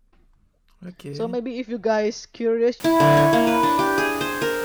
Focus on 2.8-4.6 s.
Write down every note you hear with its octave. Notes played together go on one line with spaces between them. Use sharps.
E4
D3
C#5
A#3
B4
D4
G4
G#4
C5
A#4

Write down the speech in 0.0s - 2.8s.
So maybe if you guys curious,